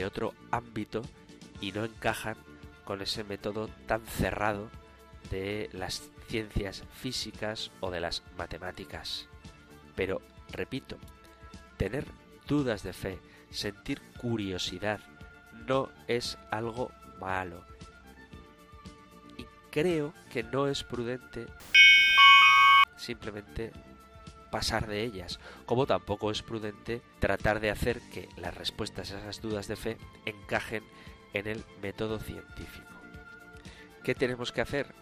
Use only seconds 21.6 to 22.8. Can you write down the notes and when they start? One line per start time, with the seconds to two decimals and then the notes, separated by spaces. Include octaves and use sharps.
21.74 G6 C#7 D#7 F#7 G7
22.18 C#6 C#7 F#7
22.42 D#6 D#7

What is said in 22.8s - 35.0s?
simplemente pasar de ellas, como tampoco es prudente tratar de hacer que las respuestas a esas dudas de fe encajen en el método científico. ¿Qué tenemos que hacer